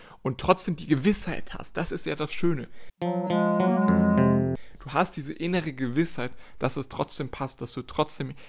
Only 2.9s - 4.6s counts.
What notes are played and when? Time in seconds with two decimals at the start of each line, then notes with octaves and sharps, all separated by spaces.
3.01 F3 F#3
3.22 F#3
3.30 F3 G#3
3.60 F#3 G#3
3.67 A#3
3.75 G#3
3.88 F2
4.18 C3